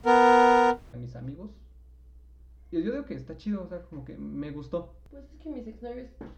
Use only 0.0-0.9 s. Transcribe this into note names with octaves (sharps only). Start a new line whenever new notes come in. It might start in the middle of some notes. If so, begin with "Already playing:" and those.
B3 A#4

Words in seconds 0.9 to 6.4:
a mis amigos. Y yo digo que está chido, o sea, como que me gustó. Pues es que mis exnovios.